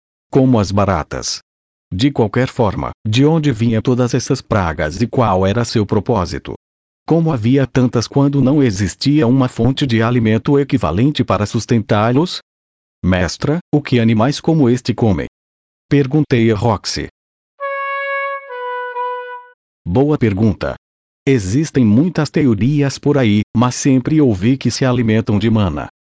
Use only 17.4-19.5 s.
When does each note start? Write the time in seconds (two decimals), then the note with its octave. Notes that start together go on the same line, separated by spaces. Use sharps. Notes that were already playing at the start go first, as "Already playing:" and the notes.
17.62 C#5
18.49 B4
18.94 B4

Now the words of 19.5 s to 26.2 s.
Boa pergunta. Existem muitas teorias por aí, mas sempre ouvi que se alimentam de mana.